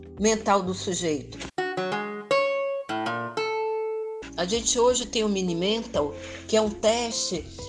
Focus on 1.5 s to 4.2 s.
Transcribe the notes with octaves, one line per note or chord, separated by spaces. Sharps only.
F#4
F#3
G#3
C#5
A2
A#2
A4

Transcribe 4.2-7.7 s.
A gente hoje tem o Mini Mental, que é um teste,